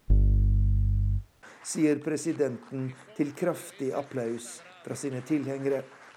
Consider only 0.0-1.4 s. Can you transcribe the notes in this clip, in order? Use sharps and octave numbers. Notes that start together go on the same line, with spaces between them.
G1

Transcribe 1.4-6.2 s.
sier presidenten til kraftig applaus fra sine tilhengere.